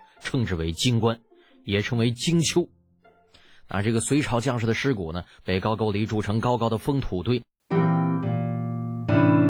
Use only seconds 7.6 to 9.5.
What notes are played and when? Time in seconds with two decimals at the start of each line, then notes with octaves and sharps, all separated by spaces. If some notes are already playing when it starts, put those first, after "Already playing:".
7.70 A#2 E3 C4 G4 G5
8.23 A#2
9.08 A2 C3 E3 C#4 D4 E4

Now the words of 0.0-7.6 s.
称之为金棺，也称为金丘。啊，这个隋朝将士的尸骨呢，被高句丽筑成高高的封土堆，